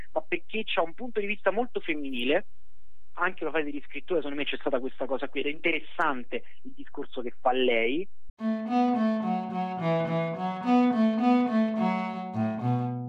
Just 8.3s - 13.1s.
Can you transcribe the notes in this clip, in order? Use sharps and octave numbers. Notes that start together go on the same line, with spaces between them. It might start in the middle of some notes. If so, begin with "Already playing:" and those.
A3
B3
A3
F#3
F#3
E3
E3
F#3
B3
A3
B3
A3
F#3
A2
B2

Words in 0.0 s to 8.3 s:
ma perché c'ha un punto di vista molto femminile anche la fase di riscrittura secondo me c'è stata questa cosa qui ed è interessante il discorso che fa lei